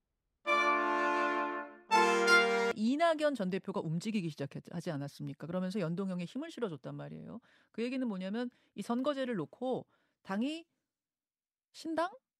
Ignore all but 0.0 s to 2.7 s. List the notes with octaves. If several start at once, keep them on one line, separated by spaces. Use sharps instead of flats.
A3 D4 F4 D5 D6
G3 A#3 F4 A4 A5
F4 F5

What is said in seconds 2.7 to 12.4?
이낙연 전 대표가 움직이기 시작하지 않았습니까? 그러면서 연동형에 힘을 실어줬단 말이에요. 그 얘기는 뭐냐면 이 선거제를 놓고 당이 신당